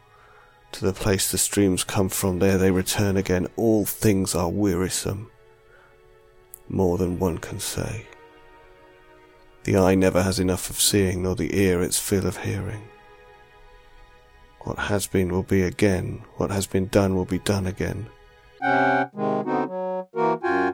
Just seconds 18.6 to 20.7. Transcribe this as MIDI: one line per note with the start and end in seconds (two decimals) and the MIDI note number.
18.61 19.02 48
18.61 19.02 61
18.61 19.02 78
18.61 19.02 79
19.15 19.41 48
19.15 19.41 51
19.15 19.41 56
19.45 19.64 50
19.45 19.64 59
19.45 19.64 60
19.45 19.64 63
19.45 19.64 66
19.66 20.00 54
20.16 20.33 52
20.16 20.33 58
20.16 20.33 66
20.16 20.33 70
20.43 20.68 42
20.43 20.68 65
20.43 20.68 66
20.43 20.68 79
20.43 20.68 80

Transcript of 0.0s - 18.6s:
To the place the streams come from, there they return again. All things are wearisome. More than one can say. The eye never has enough of seeing, nor the ear its fill of hearing. What has been will be again, what has been done will be done again.